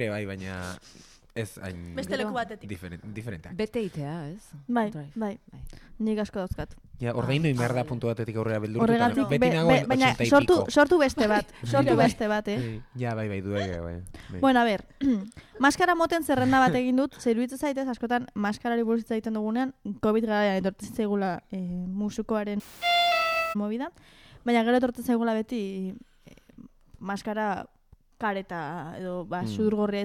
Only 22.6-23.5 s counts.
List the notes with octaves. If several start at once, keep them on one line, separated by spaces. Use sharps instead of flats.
F5
E5